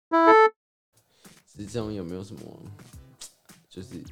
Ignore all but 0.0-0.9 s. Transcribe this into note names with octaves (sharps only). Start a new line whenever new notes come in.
E4
A4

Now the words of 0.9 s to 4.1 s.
之中有没有什么？就是